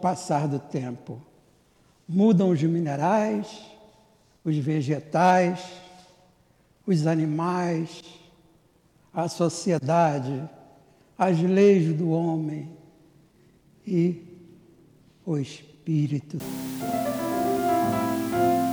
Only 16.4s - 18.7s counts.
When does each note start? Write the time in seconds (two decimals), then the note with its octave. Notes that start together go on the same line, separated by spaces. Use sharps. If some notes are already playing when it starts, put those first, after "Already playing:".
Already playing: C3 E3 G3
16.81 B2 A3 C4 F5
16.93 E5
17.05 D5
17.19 E4
17.31 B2 G3 C4 F4
17.44 G4
17.56 F4
17.68 E4
17.82 A2 G3 C4
17.92 E4
18.32 A2 F3 C4 F4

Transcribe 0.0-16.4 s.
passar do tempo. Mudam os minerais, os vegetais, os animais, a sociedade, as leis do homem e o espírito